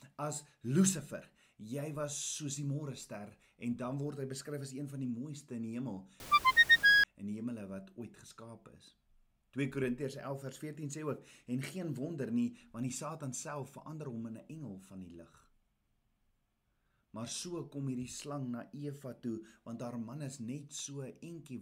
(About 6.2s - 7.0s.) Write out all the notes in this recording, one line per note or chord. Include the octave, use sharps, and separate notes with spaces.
D6
C6
A#6
A#6
G#6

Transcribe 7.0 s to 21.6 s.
in die hemele wat ooit geskaap is. 2 Korintiërs 11 vers 14 sê ook en geen wonder nie want die Satan self verander hom in 'n engel van die lig. Maar so kom hierdie slang na Eva toe want haar man is net so entjie